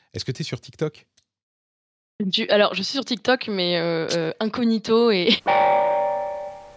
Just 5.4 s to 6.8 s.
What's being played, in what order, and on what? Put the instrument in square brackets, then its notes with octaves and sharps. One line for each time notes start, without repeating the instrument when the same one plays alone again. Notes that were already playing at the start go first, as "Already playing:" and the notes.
[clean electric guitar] B4 C#5 D5 G5 G#5 A#5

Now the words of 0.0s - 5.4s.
est-ce que tu es sur TikTok? Alors, je suis sur TikTok, mais incognito et.